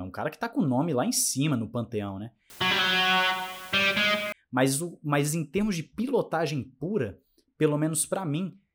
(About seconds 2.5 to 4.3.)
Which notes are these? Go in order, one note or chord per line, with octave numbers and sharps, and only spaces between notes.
F#3
G3
F#3
G3
G#3